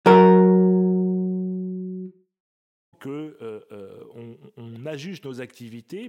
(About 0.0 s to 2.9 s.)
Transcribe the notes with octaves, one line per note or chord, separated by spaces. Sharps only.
F#3 A#4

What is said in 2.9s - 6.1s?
que euh, euh, on, ajuste nos activités